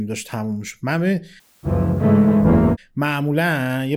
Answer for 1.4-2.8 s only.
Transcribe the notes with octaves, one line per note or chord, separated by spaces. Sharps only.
F#1 C#2 E3 F3
G#2 C#3 E3 G#3 A3
F#1 E2 E3 A#3